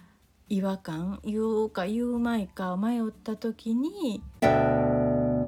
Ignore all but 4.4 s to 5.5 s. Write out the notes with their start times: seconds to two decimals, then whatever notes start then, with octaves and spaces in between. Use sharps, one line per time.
4.42 D2 B2 D4 A4 E5 G5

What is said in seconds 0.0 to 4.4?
違和感言おうか言うまいか迷った時に